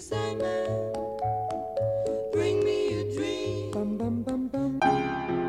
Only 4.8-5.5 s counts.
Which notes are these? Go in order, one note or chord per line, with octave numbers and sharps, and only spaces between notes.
C#2 C3 F3 G5
C3 F3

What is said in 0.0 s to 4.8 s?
Sandman, bring me a dream.